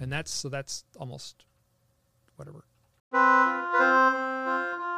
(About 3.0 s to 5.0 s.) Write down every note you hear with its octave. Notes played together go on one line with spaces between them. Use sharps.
C4 B4
F4
B4
C4 C5
C4
F4
F4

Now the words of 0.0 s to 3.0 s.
and that's so that's almost whatever